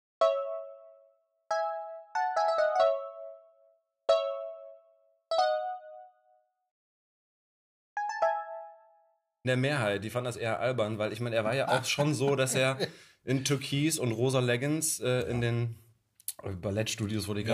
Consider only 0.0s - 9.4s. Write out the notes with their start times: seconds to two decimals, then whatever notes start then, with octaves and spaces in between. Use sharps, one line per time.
0.21 C#5 E5
1.51 E5 G#5
2.15 F#5 A5
2.36 E5 G#5
2.48 E5
2.58 D#5 F#5
2.75 F#5
2.80 C#5 E5
4.09 C#5 E5
5.31 E5
5.38 D#5 F#5
7.97 G#5
8.09 A5
8.22 E5 G#5